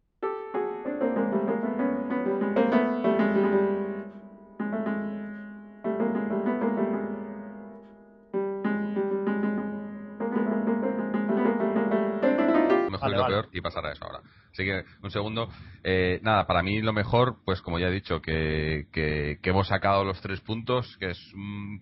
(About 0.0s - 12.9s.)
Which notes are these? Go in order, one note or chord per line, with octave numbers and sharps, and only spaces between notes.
G4 A4
F#4 G#4
C4 D4
A#3 C4
G#3 A#3
G3 A3
G#3 A#3
A3 B3
B3 C#4
B3 C#4
G3
G#3
A#3 C4
A3 B3
G3 A3
G#3
G3
G#3
G3
G#3
A3
G#3
G3 A3
G#3 A#3
G#3
G3 A3
A3 B3
G#3 A#3
G3 A3
G#3
G3
G#3
G3
G3
G#3
G#3
G#3
G#3 A#3
B3
G#3 A#3
A3
G#3 A#3
G#3 A#3
A#3 C4
G#3
G#3
G3 A3
B3
G#3 A#3
G3 A3
G#3 A#3
G3 A3
C4 D4
D4 E4
E4
D#4 F4
F4 G4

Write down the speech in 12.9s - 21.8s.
mejor y lo peor y pasar a eso ahora. Así que, un segundo. Eh, nada, para mí lo mejor, pues como ya he dicho, que, que, hemos sacado los tres puntos, que es un